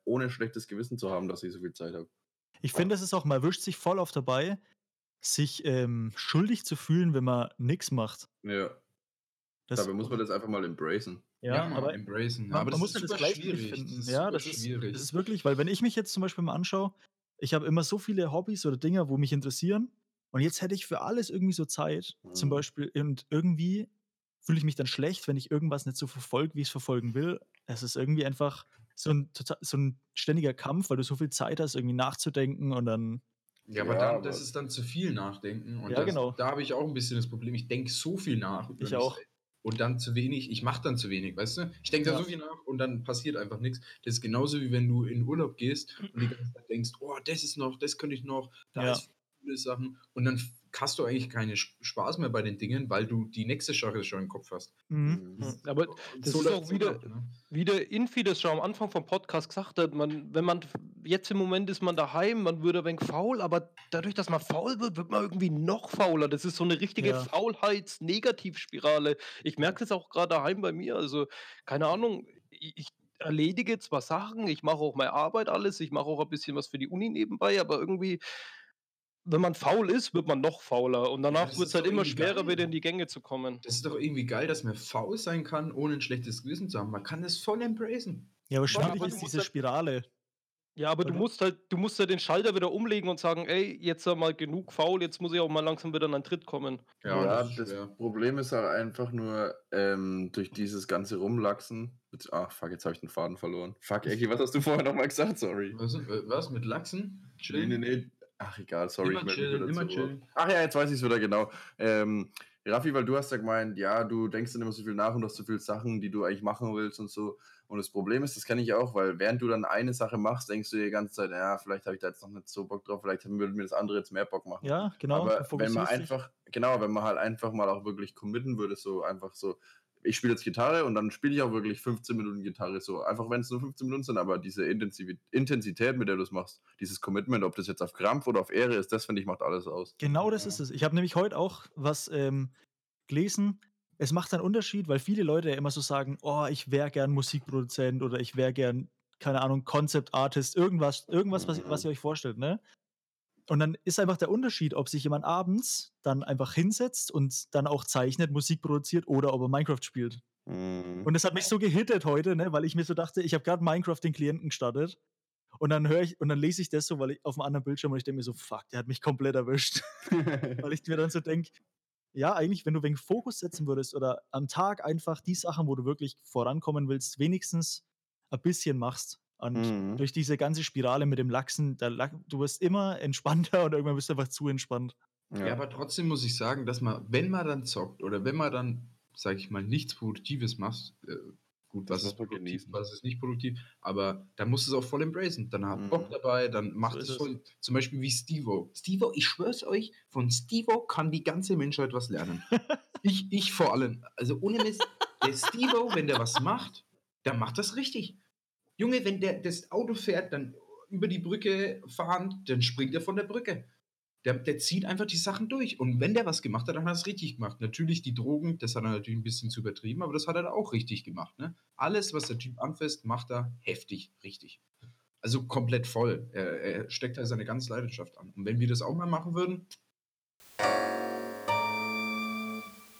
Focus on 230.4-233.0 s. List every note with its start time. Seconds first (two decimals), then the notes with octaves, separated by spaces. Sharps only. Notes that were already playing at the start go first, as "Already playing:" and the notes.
230.59 G#2 A#3 C#4 E4 F#4 D5 F#5
231.48 A2 A3 D5 A#5 D6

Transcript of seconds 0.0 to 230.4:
ohne schlechtes Gewissen zu haben, dass ich so viel Zeit habe. Ich finde, es ist auch, man erwischt sich voll auf dabei, sich ähm, schuldig zu fühlen, wenn man nichts macht. Ja, Das, dabei muss man das einfach mal embracen. ja, mal aber embracen. man, aber man muss ist ja das schwierig. finden. Das ja, das ist, schwierig. das ist wirklich, weil wenn ich mich jetzt zum Beispiel mal anschaue, ich habe immer so viele Hobbys oder Dinge, wo mich interessieren und jetzt hätte ich für alles irgendwie so Zeit, zum Mhm. Beispiel, und irgendwie fühle ich mich dann schlecht, wenn ich irgendwas nicht so verfolge, wie ich es verfolgen will. Es ist irgendwie einfach so ein, total, so ein ständiger Kampf, weil du so viel Zeit hast, irgendwie nachzudenken und dann, Ja, aber Ja, dann, aber- das ist dann zu viel Nachdenken. Und Ja, das, genau. da habe ich auch ein bisschen das Problem. Ich denke so viel nach. Ich auch. Und dann zu wenig, ich mache dann zu wenig, weißt du? Ich denke da Ja. so viel nach und dann passiert einfach nichts. Das ist genauso wie wenn du in Urlaub gehst und die ganze Zeit denkst, oh, das ist noch, das könnte ich noch, da Ja. ist viele Sachen. Und dann hast du eigentlich keinen Spaß mehr bei den Dingen, weil du die nächste Sache schon im Kopf hast. mhm. Aber Und das ist läuft's auch wieder- ab, ne? wie der Infi das schon am Anfang vom Podcast gesagt hat, man, wenn man jetzt im Moment ist man daheim, man würde ein wenig faul, aber dadurch, dass man faul wird, wird man irgendwie noch fauler. Das ist so eine richtige Ja. Faulheits-Negativspirale. Ich merke das auch gerade daheim bei mir. Also, keine Ahnung, ich, ich erledige zwar Sachen, ich mache auch meine Arbeit alles, ich mache auch ein bisschen was für die Uni nebenbei, aber irgendwie, wenn man faul ist, wird man noch fauler und danach das wird es halt immer schwerer, geil. wieder in die Gänge zu kommen. Das ist doch irgendwie geil, dass man faul sein kann, ohne ein schlechtes Gewissen zu haben. Man kann das voll embracen. ja, aber schwierig du ist musst diese halt- Spirale. Ja, aber du Oder? musst halt, du musst ja den Schalter wieder umlegen und sagen, ey, jetzt ist mal genug faul, jetzt muss ich auch mal langsam wieder an einen Tritt kommen. Ja, das das, schwer. Problem ist halt einfach nur, ähm, durch dieses ganze Rumlachsen. Ach, fuck, jetzt habe ich den Faden verloren. Fuck, Ecki, was hast du vorher nochmal gesagt? Sorry. Was, was mit Lachsen? Nee, nee, nee. Ach, egal, sorry. Immer chillen, immer chillen. Ach ja, jetzt weiß ich es wieder genau. Ähm, Raffi, weil du hast ja gemeint, ja, du denkst dann immer so viel nach und hast so viele Sachen, die du eigentlich machen willst und so. Und das Problem ist, das kenne ich auch, weil während du dann eine Sache machst, denkst du dir die ganze Zeit, ja, vielleicht habe ich da jetzt noch nicht so Bock drauf, vielleicht würde mir das andere jetzt mehr Bock machen. Ja, genau. Aber wenn man einfach, genau, wenn man halt einfach mal auch wirklich committen würde, so einfach so, ich spiele jetzt Gitarre und dann spiele ich auch wirklich 15 Minuten Gitarre, so einfach wenn es nur 15 Minuten sind, aber diese Intensiv Intensität, mit der du es machst, dieses Commitment, ob das jetzt auf Krampf oder auf Ehre ist, das finde ich macht alles aus. Genau das ist es. Ich habe nämlich heute auch was ähm, gelesen. Es macht einen Unterschied, weil viele Leute ja immer so sagen, oh, ich wäre gern Musikproduzent oder ich wäre gern, keine Ahnung, Concept Artist, irgendwas, irgendwas, was, was ihr euch vorstellt, ne? Und dann ist einfach der Unterschied, ob sich jemand abends dann einfach hinsetzt und dann auch zeichnet, Musik produziert oder ob er Minecraft spielt. Mhm. Und das hat mich so gehittet heute, ne, weil ich mir so dachte, ich habe gerade Minecraft den Klienten gestartet. Und dann höre ich und dann lese ich das so, weil ich auf einem anderen Bildschirm und ich denke mir so, fuck, der hat mich komplett erwischt. weil ich mir dann so denke, ja, eigentlich, wenn du wegen Fokus setzen würdest oder am Tag einfach die Sachen, wo du wirklich vorankommen willst, wenigstens ein bisschen machst. Und Mhm. durch diese ganze Spirale mit dem Lachsen, da, du wirst immer entspannter und irgendwann bist du einfach zu entspannt. Ja. aber trotzdem muss ich sagen, dass man, wenn man dann zockt oder wenn man dann, sag ich mal, nichts Produktives macht, äh, gut, was Das ist produktiv, genießen. was ist nicht produktiv, aber dann musst du es auch voll embracen. Dann hat Mhm. Bock dabei, dann macht ist es es. voll. Zum Beispiel wie Stevo. Stevo, ich schwör's euch, von Stevo kann die ganze Menschheit was lernen. ich, ich vor allem. Also ohne Mist, der Stevo, wenn der was macht, dann macht das richtig. Junge, wenn der das Auto fährt, dann über die Brücke fahren, dann springt er von der Brücke. Der, der zieht einfach die Sachen durch. Und wenn der was gemacht hat, dann hat er es richtig gemacht. Natürlich die Drogen, das hat er natürlich ein bisschen zu übertrieben, aber das hat er da auch richtig gemacht. Ne? Alles, was der Typ anfasst, macht er heftig, richtig. Also komplett voll. Er, er steckt da seine ganze Leidenschaft an. Und wenn wir das auch mal machen würden,